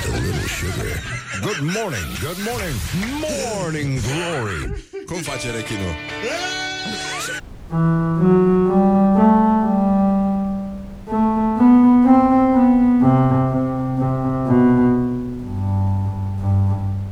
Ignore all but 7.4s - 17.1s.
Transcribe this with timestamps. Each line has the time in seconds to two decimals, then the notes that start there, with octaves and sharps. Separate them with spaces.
7.71 E3
8.19 F#3
8.67 G3
9.15 A3
9.64 G3
11.08 A3
11.57 B3
12.05 C4
12.53 B3
13.02 C3
13.50 C3
13.98 C3
14.47 B2
15.43 G2
16.40 G2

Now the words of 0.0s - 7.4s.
Good morning, good morning, morning glory. Cum face rechinul?